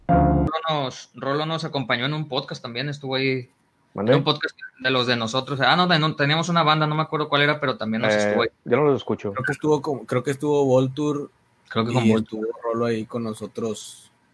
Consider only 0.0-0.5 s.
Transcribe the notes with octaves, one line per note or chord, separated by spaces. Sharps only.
D2 C#3 F3 F5